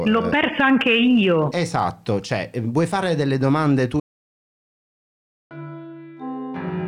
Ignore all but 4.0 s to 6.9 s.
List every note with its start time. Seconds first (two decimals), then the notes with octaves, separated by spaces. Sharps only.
5.51 D3 E4
6.20 C4 G#4 B4
6.54 F2 G#2 D#3 F3 F#3 A6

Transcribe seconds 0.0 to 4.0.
L'ho eh, perso anche io. Esatto, cioè eh, vuoi fare delle domande tu